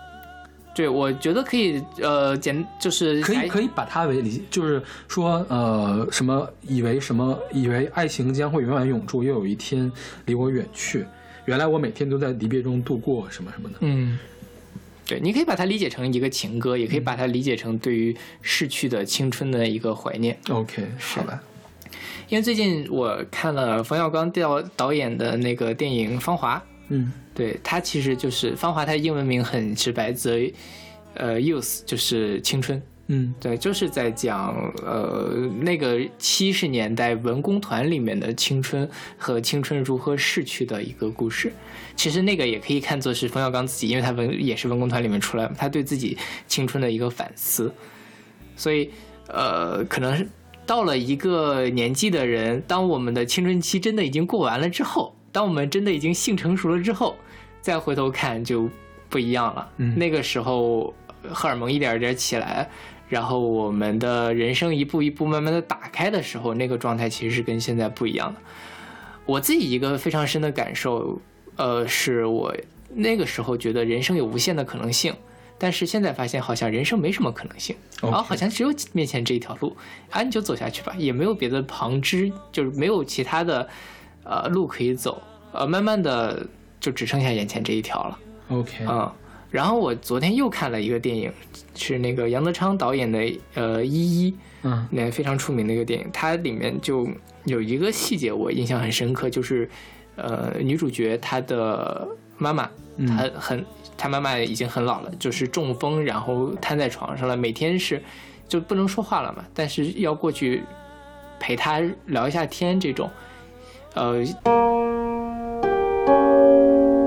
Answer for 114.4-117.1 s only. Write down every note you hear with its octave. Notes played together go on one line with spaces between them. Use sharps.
A#3
G4
C#4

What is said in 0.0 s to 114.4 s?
对，我觉得可以，呃，简就是可以可以，把它为理，就是说呃什么以为什么以为爱情将会永远永驻，又有一天离我远去。原来我每天都在离别中度过什么什么的。嗯，对，你可以把它理解成一个情歌，也可以把它理解成对于逝去的青春的一个怀念。OK，好吧，因为最近我看了冯小刚导导演的那个电影《芳华》，嗯对，它其实就是《芳华》，它英文名很直白，则 呃 youth 就是青春。嗯对，就是在讲呃那个七十年代文工团里面的青春和青春如何逝去的一个故事。其实那个也可以看作是冯小刚自己，因为他文也是文工团里面出来，他对自己青春的一个反思。所以呃，可能是到了一个年纪的人，当我们的青春期真的已经过完了之后，当我们真的已经性成熟了之后，再回头看就不一样了。嗯那个时候荷尔蒙一点一点起来，然后我们的人生一步一步慢慢的打开的时候，那个状态其实是跟现在不一样的。我自己一个非常深的感受，呃，是我那个时候觉得人生有无限的可能性，但是现在发现好像人生没什么可能性啊，好像只有面前这一条路，啊，你就走下去吧，也没有别的旁支，就是没有其他的呃路可以走，呃，慢慢的就只剩下眼前这一条了。，OK，嗯、然后我昨天又看了一个电影，是那个杨德昌导演的呃《一一》，嗯那非常出名的一个电影，它里面就有一个细节我印象很深刻，就是呃女主角她的妈妈，嗯她很她妈妈已经很老了，就是中风，然后瘫在床上了，每天是就不能说话了嘛，但是要过去陪她聊一下天这种。呃，